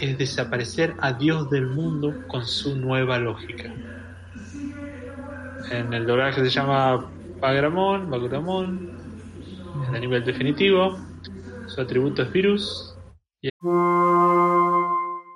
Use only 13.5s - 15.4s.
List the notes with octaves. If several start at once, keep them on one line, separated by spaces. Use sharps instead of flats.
F3 C6